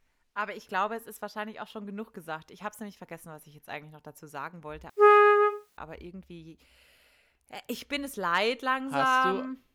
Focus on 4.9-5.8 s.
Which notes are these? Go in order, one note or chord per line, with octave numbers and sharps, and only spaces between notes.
G#4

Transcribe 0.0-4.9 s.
Aber ich glaube, es ist wahrscheinlich auch schon genug gesagt. Ich habe es nämlich vergessen, was ich jetzt eigentlich noch dazu sagen wollte.